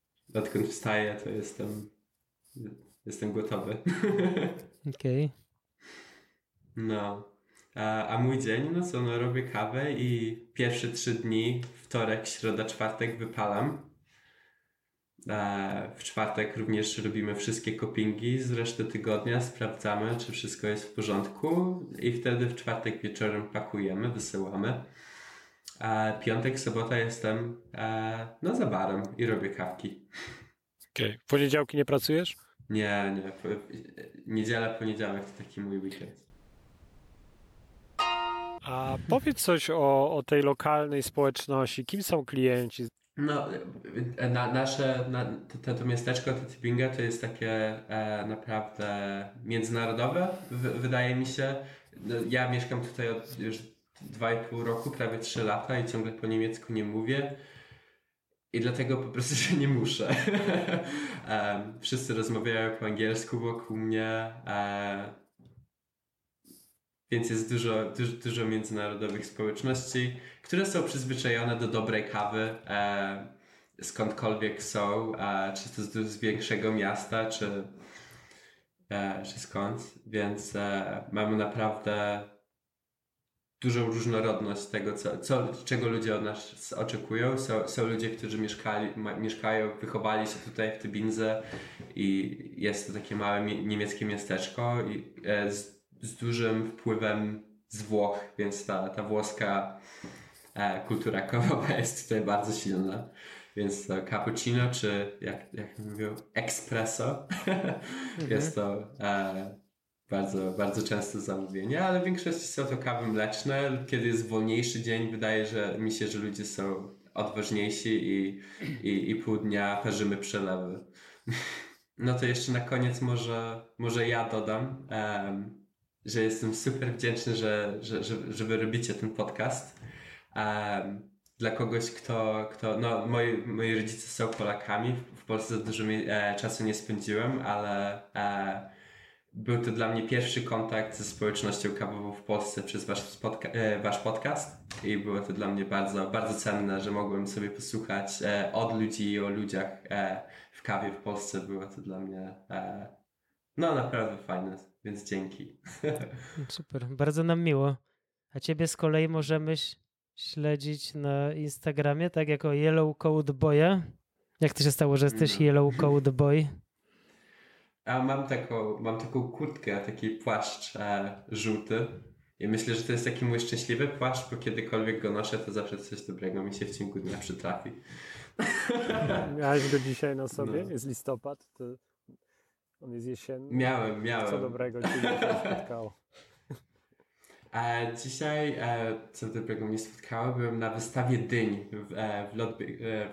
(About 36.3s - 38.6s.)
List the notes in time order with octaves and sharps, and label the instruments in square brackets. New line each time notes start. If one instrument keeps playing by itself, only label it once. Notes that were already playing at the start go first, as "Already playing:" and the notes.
[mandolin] F4 A#5 D#6